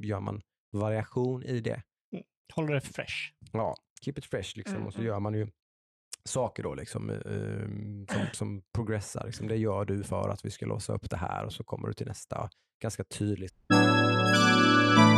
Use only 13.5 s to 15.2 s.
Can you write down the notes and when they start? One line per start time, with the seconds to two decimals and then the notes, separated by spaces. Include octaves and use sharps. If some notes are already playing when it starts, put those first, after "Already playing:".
13.70 A2 F#3 B3 D4 E6 G#6
14.25 G#6
14.33 D6 F#6
14.95 A2 E3 A3 D4 B5 D6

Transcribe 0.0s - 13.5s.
gör man variation i det. Håller det fresh. Ja, keep it fresh liksom. Mm, och så mm. gör man ju saker då liksom, eh, som, som progressar. Liksom. Det gör du för att vi ska låsa upp det här och så kommer du till nästa. Ganska tydlig